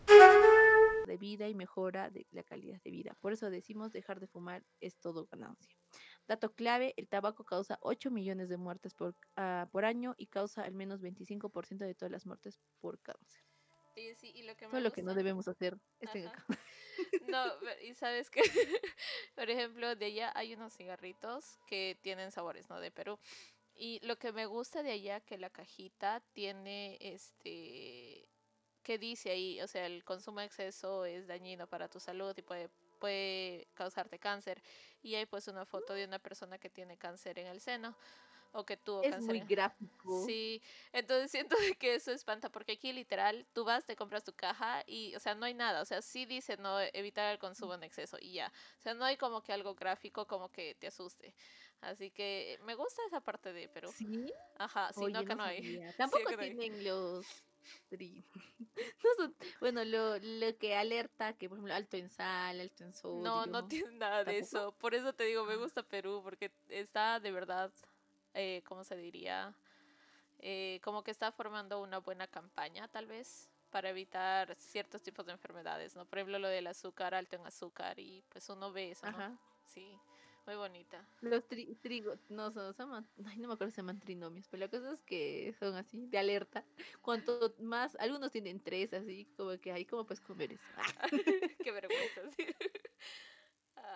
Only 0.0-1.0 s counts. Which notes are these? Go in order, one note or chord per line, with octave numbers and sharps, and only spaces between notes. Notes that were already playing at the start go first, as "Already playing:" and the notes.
G#4
F#4
G#4
A4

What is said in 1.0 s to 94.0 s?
de vida y mejora la calidad de vida. Por eso decimos dejar de fumar es todo ganancia. Dato clave, el tabaco causa 8 millones de muertes por, ah, por año y causa al menos 25% de todas las muertes por cáncer. Sí, sí, y lo que Todo lo que no debemos hacer. Este no, y sabes que, por ejemplo, de allá hay unos cigarritos que tienen sabores, ¿no? De Perú. Y lo que me gusta de allá que la cajita tiene este que dice ahí, o sea, el consumo de exceso es dañino para tu salud y puede puede causarte cáncer. Y hay pues una foto de una persona que tiene cáncer en el seno o que tuvo es cáncer. muy gráfico. Sí, entonces siento que eso espanta porque aquí literal tú vas, te compras tu caja y, o sea, no hay nada, o sea, sí dice no evitar el consumo en exceso y ya, o sea, no hay como que algo gráfico como que te asuste. Así que me gusta esa parte de, pero... Sí. Ajá, sí, no, que no, hay. Tampoco tienen los bueno, lo, lo, que alerta, que por ejemplo, alto en sal, alto en sodio. No, no tiene nada de eso. Por eso te digo, me gusta Perú, porque está de verdad, eh, ¿cómo se diría? Eh, como que está formando una buena campaña, tal vez, para evitar ciertos tipos de enfermedades, ¿no? Por ejemplo, lo del azúcar, alto en azúcar, y pues uno ve eso, ¿no? Sí. Muy bonita. Los trigos, no, son, son ay, no me acuerdo si se llaman trinomios, pero la cosa es que son así, de alerta. Cuanto más, algunos tienen tres, así, como que hay como pues comer eso. Qué vergüenza, sí.